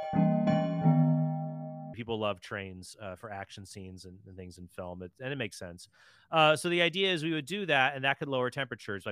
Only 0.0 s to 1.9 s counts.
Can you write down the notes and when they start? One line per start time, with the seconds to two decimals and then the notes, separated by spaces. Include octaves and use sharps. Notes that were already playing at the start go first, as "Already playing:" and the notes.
Already playing: D#5 G5
0.13 E3 G3 A#3 C#4
0.47 E3 G#3 C#4 D#5 G5
0.82 D#3 G#3 B3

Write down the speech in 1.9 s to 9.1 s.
People love trains uh, for action scenes and, and, things in film, it, and it makes sense. Uh, so the idea is we would do that, and that could lower temperatures by